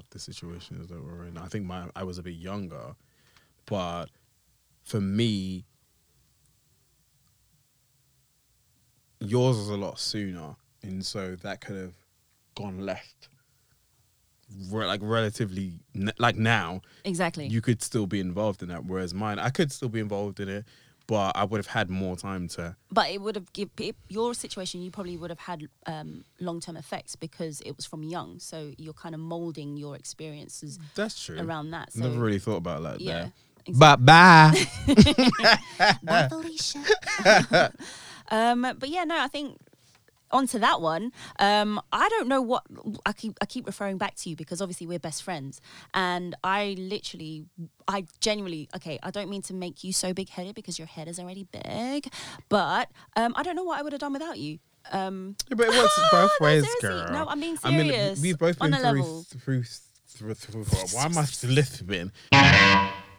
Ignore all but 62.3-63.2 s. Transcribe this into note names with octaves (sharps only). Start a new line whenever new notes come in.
C#3
F2
G2